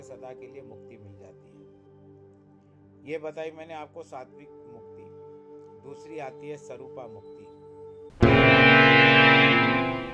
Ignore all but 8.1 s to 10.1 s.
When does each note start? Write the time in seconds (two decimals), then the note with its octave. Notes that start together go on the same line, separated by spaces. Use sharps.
8.22 A#2 C#3 E3 C4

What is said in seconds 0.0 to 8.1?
सदा के लिए मुक्ति मिल जाती है। ये बताई मैंने आपको, सात्विक मुक्ति। दूसरी आती है स्वरूपा मुक्ति।